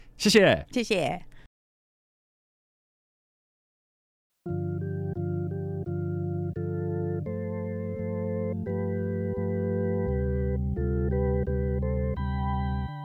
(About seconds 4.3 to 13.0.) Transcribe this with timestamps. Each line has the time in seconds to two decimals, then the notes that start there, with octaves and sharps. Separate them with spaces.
4.46 G2 D3 F3 F4
4.81 G4
5.15 G2 D3 F3 F4
5.51 G4
5.86 G2 D3 F3 F4
6.56 G2 D3 F3 F4 A4
7.26 G2 F3 A3 A4 C5
7.96 G2 F3 A3
8.66 G2 F3 A3 G4 B4
9.37 G2 F3 A3
10.06 D2 C3 G3
10.76 D2 C3 G3 F4 A4
11.11 G4 B4
11.47 D2 C3 G3 G4 B4
11.82 A4 C5
12.16 D2 C3 G3 G5 B5
12.88 D3